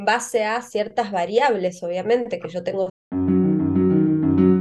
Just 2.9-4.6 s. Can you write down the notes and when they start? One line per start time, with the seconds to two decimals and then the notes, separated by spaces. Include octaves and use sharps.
3.12 F#2
3.28 F#3
3.43 D#3
3.60 F#2
3.75 F#3
3.90 D#3
4.06 D#3
4.23 F#2
4.38 F#3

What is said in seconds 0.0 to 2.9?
base a ciertas variables, obviamente, que yo tengo